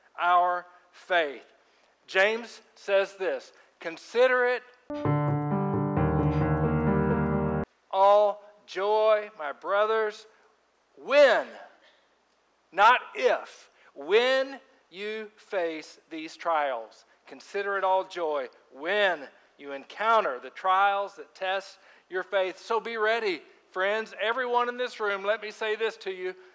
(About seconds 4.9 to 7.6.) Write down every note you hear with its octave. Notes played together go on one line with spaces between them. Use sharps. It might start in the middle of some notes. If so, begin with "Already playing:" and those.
Already playing: D4
D3
D3
G3
D3
D#2
D3
D#2
A#3
G3
A#3
G3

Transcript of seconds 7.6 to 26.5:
all joy, my brothers, when, not if, when you face these trials. Consider it all joy when you encounter the trials that test your faith. So be ready, friends. Everyone in this room, let me say this to you